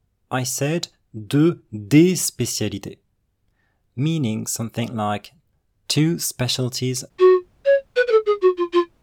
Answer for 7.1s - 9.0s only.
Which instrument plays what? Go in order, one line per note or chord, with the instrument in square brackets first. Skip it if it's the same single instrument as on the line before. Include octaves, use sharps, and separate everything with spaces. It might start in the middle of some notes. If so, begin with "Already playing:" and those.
[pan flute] F#4
C#5
B4
B4
A4
G#4
F#4
F4
F4